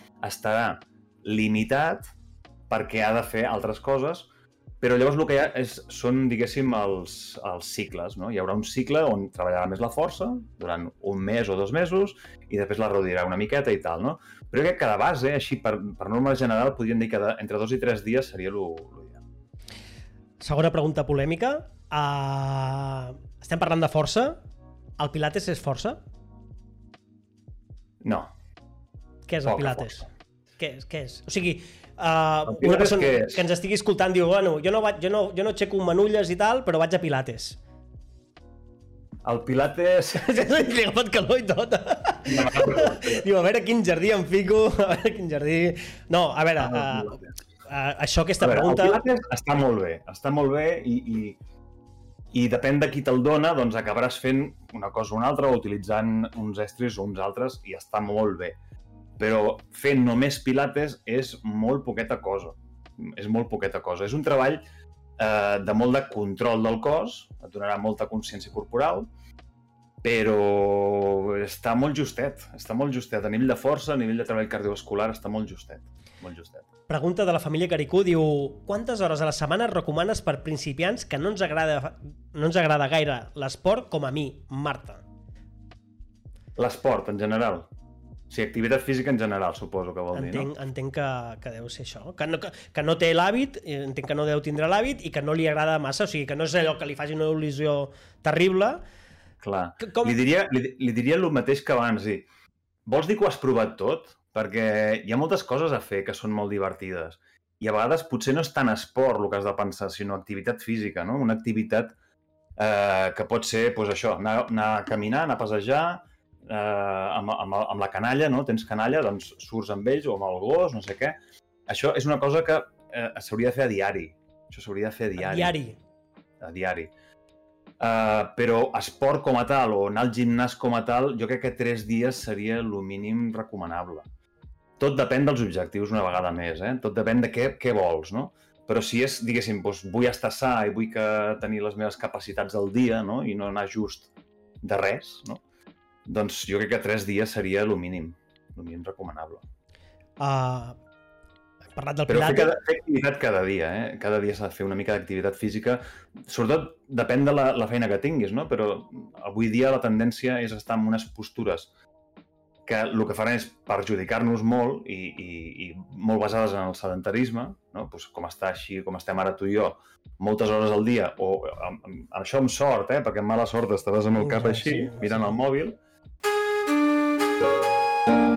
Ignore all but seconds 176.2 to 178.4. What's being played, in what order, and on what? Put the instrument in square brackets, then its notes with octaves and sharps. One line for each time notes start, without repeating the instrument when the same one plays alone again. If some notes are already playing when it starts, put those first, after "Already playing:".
[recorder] G#4
D4
G#4
[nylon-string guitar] A#4 C#5
[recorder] G#5
[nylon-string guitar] A#3 D4